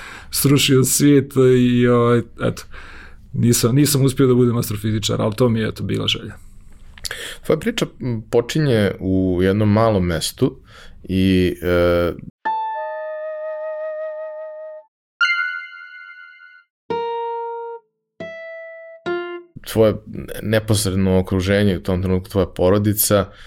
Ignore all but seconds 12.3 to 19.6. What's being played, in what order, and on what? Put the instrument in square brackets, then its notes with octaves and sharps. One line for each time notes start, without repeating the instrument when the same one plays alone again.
[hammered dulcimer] A5
[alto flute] D#5
[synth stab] F6 F#6 C7
[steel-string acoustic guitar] A#4
E5
F4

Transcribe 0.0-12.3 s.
srušio svijet i ovaj, eto, nisam, nisam uspio da budem astrofizičar, ali to mi je eto bila želja. Tvoja priča počinje u jednom malom mestu i e,